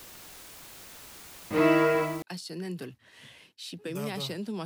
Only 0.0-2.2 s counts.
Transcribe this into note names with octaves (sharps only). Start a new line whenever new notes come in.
D#3 E4 A#4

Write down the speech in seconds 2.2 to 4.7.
ascendentul. Și pe Da, mine da. ascendentul m-a